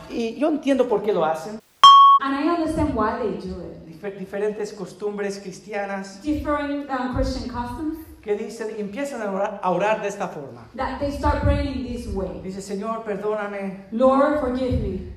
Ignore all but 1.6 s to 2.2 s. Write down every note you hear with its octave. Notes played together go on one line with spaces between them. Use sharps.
C#6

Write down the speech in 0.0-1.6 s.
Y yo entiendo por qué lo hacen.